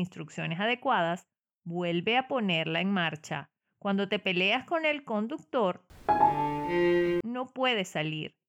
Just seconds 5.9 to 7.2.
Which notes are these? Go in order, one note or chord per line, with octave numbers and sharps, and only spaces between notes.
G#5
D3 A5
F3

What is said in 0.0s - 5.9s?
instrucciones adecuadas, vuelve a ponerla en marcha. Cuando te peleas con el conductor,